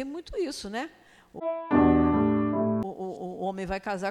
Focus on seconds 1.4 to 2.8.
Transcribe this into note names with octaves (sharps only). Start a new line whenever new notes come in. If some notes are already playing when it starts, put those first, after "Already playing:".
Already playing: E4
E2 B2 G3 D4
A2 G3
A2 G3 E4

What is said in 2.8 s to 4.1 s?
o, o homem vai casar